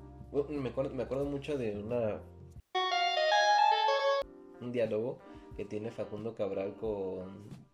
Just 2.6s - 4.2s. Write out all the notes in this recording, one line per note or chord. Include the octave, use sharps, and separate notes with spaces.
F#4
F5
D#5
G#5
A5
A4
C#5
C#5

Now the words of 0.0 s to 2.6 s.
me acuerdo, me acuerdo mucho de una,